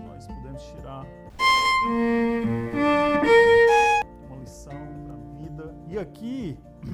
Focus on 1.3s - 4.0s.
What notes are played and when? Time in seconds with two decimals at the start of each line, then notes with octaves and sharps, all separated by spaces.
1.42 C6
1.85 A#3
2.48 A#2
2.77 D4
3.27 A#4
3.68 G#5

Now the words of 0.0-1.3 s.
nós podemos tirar